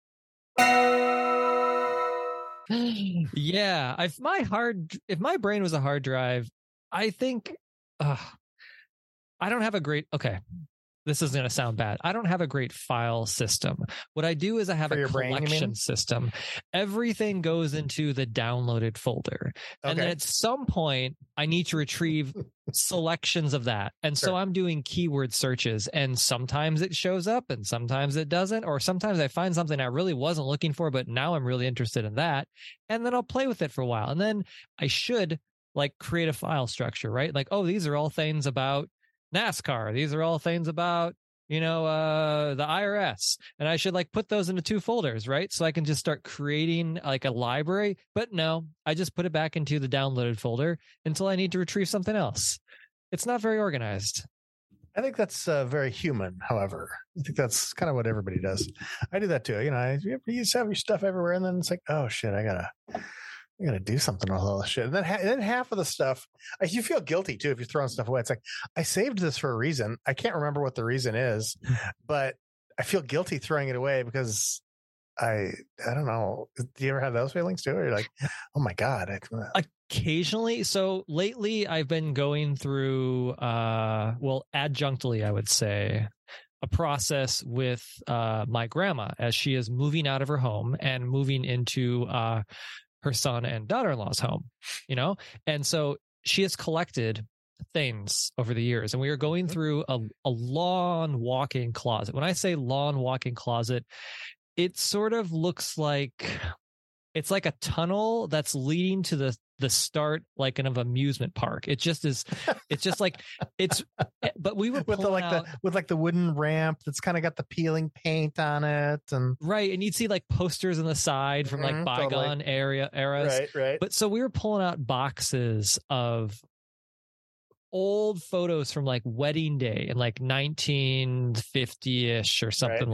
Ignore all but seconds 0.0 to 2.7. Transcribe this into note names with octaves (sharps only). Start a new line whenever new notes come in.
B3 F4 B4 D#5 F#5 E6 A#6 C7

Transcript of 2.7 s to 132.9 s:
yeah. If my hard, if my brain was a hard drive, I think, uh, I don't have a great, okay. This is going to sound bad. I don't have a great file system. What I do is I have For a your brain, collection system. Everything goes into the downloaded folder. And then at some point, I need to retrieve selections of that. And so I'm doing keyword searches, and sometimes it shows up and sometimes it doesn't. Or sometimes I find something I really wasn't looking for, but now I'm really interested in that. And then I'll play with it for a while. And then I should like create a file structure, right? Like, oh, these are all things about NASCAR. These are all things about you know, uh, the IRS. And I should like put those into two folders, right? So I can just start creating like a library. But no, I just put it back into the downloaded folder until I need to retrieve something else. It's not very organized. I think that's uh, very human, however. I think that's kind of what everybody does. I do that too. You know, I, you just have your stuff everywhere, and then it's like, oh shit, I gotta, I gotta do something with all this shit. And then, ha- then half of the stuff, like, you feel guilty too if you're throwing stuff away. It's like, I saved this for a reason. I can't remember what the reason is, but I feel guilty throwing it away because I, I don't know. Do you ever have those feelings too? Or you're like, oh my god, I, Occasionally, so lately I've been going through, uh, well, adjunctly, I would say, a process with uh, my grandma as she is moving out of her home and moving into uh, her son and daughter-in-law's home. You know, and so she has collected things over the years, and we are going mm-hmm. through a, a lawn walk-in closet. When I say lawn walk-in closet, it sort of looks like it's like a tunnel that's leading to the the start like an of amusement park. It just is. It's just like it's. But we were with the like out, the with like the wooden ramp that's kind of got the peeling paint on it, and right, and you'd see like posters on the side from like Mhm, bygone area eras. right, right. But so we were pulling out boxes of old photos from like wedding day in like 1950ish or something Right.